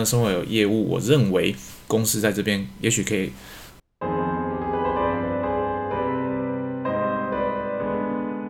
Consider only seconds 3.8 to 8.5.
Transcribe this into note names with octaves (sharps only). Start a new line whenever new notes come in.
F2 D#3 B3 G#4 C5
G4
G#4
B4
C5
G2 F3 C4 B4 D5
G#4 C5
C3 G3 C4 B4 D5
G#2 G3 C4 C5 D#5
B4 D5
D3 G#3 B3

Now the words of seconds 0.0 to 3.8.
身为有业务，我认为公司在这边也许可以